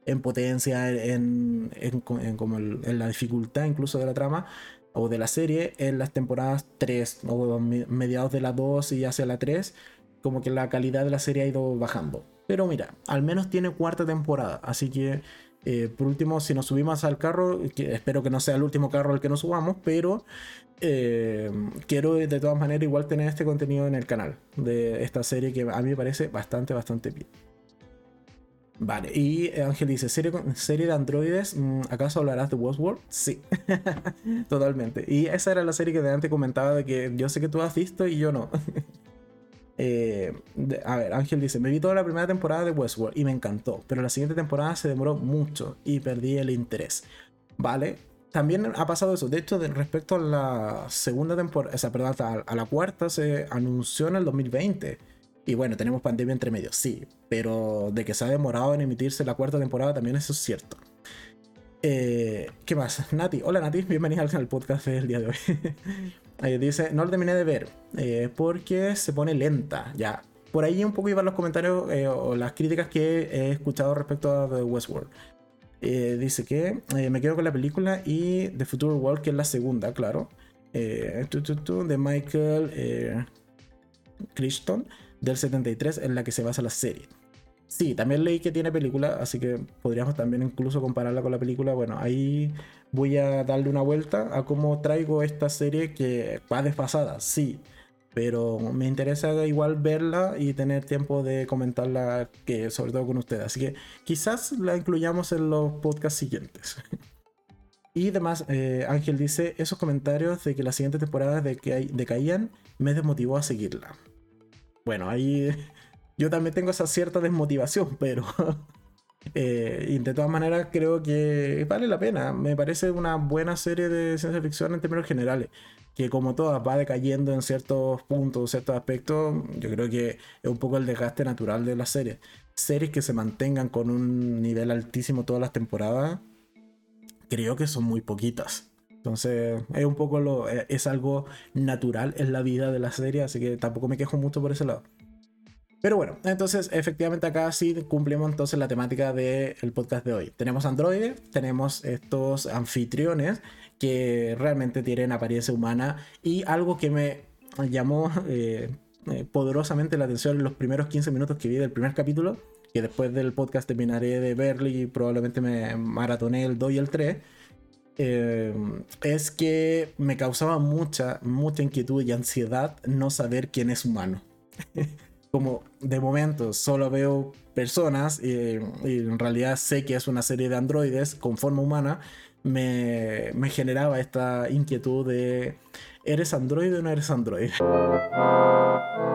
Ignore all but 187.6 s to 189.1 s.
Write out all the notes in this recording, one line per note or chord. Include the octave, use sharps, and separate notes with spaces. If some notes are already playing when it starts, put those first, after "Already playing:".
Already playing: F2 C#3 F3
D#5
E5
C3 F3 G#3 B3 F5
C3 E3 A3